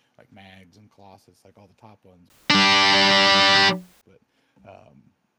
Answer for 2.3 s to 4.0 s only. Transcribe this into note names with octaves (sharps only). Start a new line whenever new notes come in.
G3 D4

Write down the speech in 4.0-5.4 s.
But um,